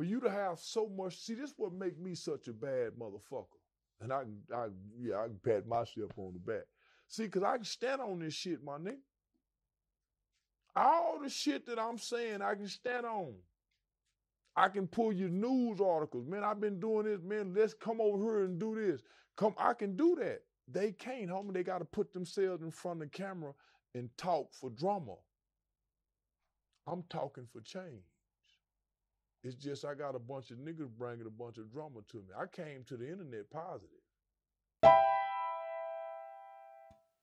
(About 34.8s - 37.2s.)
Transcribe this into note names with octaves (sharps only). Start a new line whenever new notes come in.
E5 G5 B5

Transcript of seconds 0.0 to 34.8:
you to have so much, see, this what make me such a bad motherfucker. And I I, yeah, I can pat myself on the back. See, cause I can stand on this shit, my nigga. All the shit that I'm saying, I can stand on. I can pull you news articles. Man, I've been doing this. Man, let's come over here and do this. Come, I can do that. They can't, homie. They got to put themselves in front of the camera and talk for drama. I'm talking for change. It's just I got a bunch of niggas bringing a bunch of drama to me. I came to the internet positive.